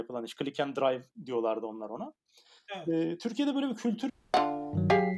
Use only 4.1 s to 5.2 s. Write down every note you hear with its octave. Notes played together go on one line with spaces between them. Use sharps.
D3 F4 F#5
G2 D#3 F#3
F#3 G4 G#4 F5 B6 C7